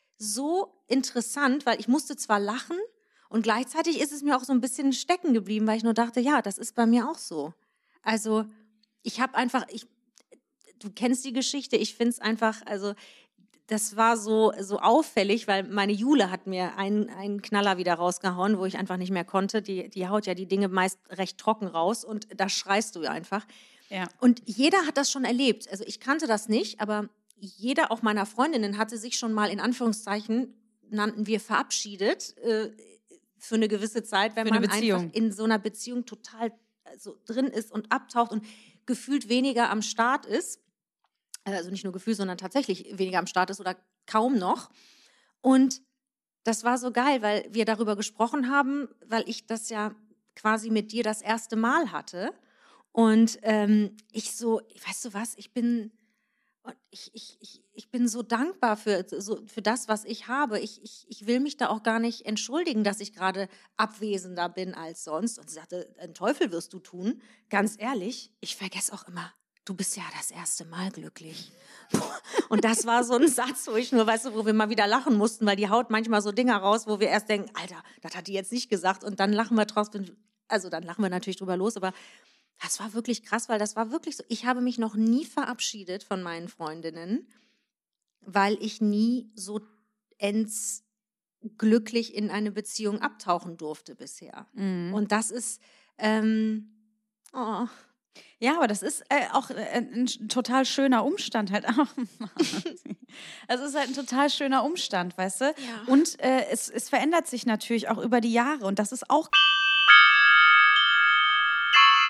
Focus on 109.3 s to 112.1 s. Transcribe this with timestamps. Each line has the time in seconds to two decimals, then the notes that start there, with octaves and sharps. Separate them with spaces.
109.33 D6 G6 E7 F#7 G7
109.88 D#6 F6 G#6 A6 C#7 G7
110.76 G7
111.73 C#6 E6 A6 C7 E7 F#7